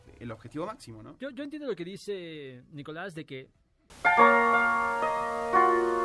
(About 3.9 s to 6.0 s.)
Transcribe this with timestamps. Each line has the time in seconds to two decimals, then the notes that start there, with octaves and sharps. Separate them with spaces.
4.05 F5 G5 A5
4.17 A#3 C#5 A#5
4.53 F5
5.02 D#5
5.53 F4 F#4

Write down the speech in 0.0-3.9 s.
el objetivo máximo, ¿no? Yo, yo entiendo lo que dice Nicolás de que,